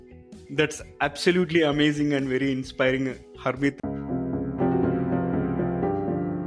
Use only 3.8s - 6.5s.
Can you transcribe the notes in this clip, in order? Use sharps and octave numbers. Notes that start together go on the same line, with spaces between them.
C#2
C3 F3
C#2
C3 F3 G4
F#4
C#2 F4
C3
F3
C#2
C3 F3
G2 G4
D3 F3